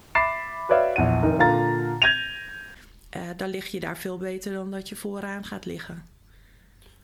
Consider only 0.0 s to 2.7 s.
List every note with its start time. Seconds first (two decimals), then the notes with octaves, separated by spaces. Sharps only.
0.15 E5 B5 D6 A6 C7 E7
0.69 F#4 B4 C#5 D5 E5 F5
0.96 A#1 E2 F#5 D#7
1.23 F1 D#3 D#4 A#4
1.39 A#2 D3 F5 A#5 A6
2.02 G6 G#6 A#6 D#7 F7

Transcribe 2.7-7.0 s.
Eh, dan lig je daar veel beter dan dat je vooraan gaat liggen.